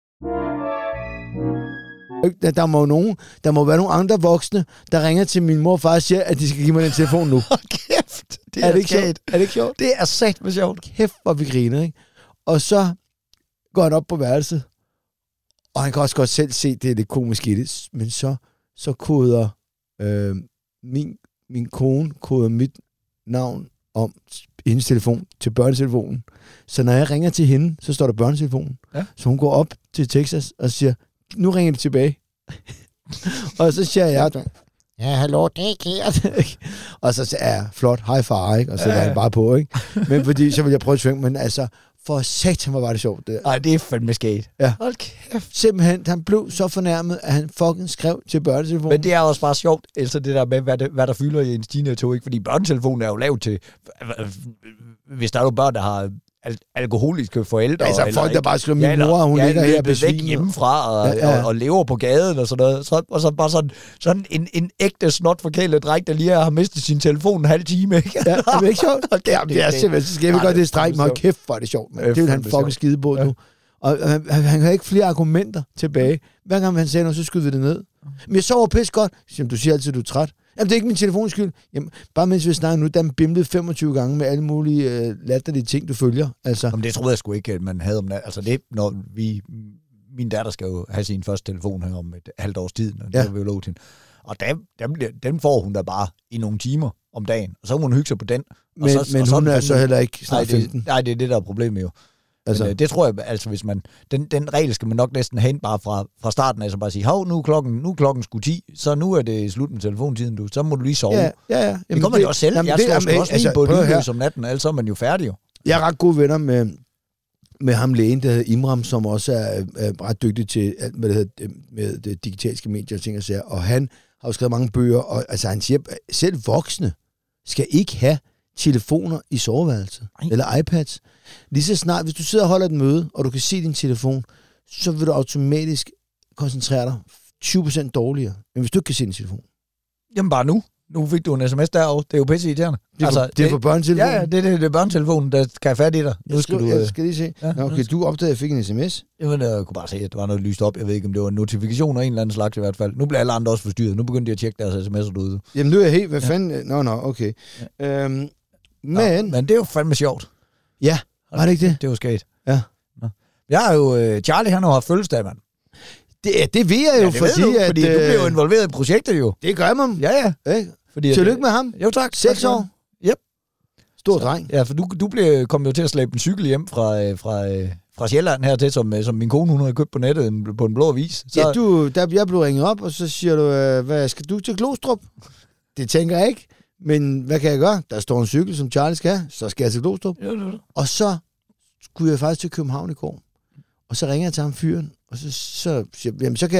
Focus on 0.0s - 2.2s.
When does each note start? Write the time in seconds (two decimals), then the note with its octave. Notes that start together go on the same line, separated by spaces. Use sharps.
0.20 C2 D4 E4 F4 A#4
0.55 C#5 E5 A5 D6
0.92 A#1 B6 D#7
1.32 B2 F#3 A#3 C#4 D#4
1.53 G#6
2.09 C3 F#4 A5